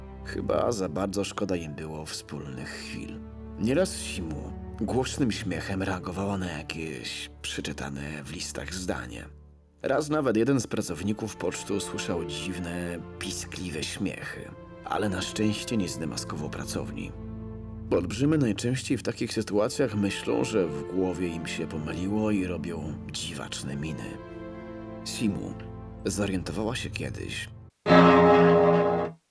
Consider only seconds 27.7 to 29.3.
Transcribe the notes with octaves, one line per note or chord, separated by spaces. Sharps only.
E2 A#2 G#3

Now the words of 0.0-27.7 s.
Chyba za bardzo szkoda im było wspólnych chwil. Nieraz Simu głośnym śmiechem reagowała na jakieś przeczytane w listach zdanie. Raz nawet jeden z pracowników poczty usłyszał dziwne, piskliwe śmiechy, ale na szczęście nie zdemaskował pracowni. Olbrzymy najczęściej w takich sytuacjach myślą, że w głowie im się pomyliło i robią dziwaczne miny. Simu zorientowała się kiedyś,